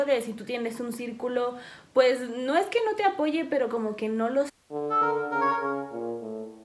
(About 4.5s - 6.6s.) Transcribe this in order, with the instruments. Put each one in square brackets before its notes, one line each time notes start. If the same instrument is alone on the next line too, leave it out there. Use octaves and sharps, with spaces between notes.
[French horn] D3
[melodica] A4
[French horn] D3 [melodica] A#4
[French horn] C#3 [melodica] A#4
[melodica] C#5
A#4
[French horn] C#3
A#2
A2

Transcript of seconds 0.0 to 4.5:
de si tú tienes un círculo, pues no es que no te apoye, pero como que no los